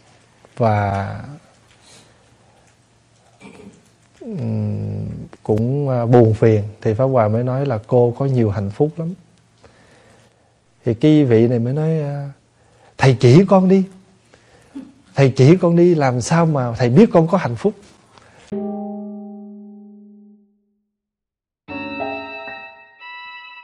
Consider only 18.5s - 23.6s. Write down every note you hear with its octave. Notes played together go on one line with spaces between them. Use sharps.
G#3 G4
D2 C#4 A#5 E6
G#4 E5 G5
A#6
B5 E6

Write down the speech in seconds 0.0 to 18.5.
và cũng à, buồn phiền, thì pháp hòa mới nói là cô có nhiều hạnh phúc lắm. Thì cái vị này mới nói à, thầy chỉ con đi. Thầy chỉ con đi, làm sao mà thầy biết con có hạnh phúc?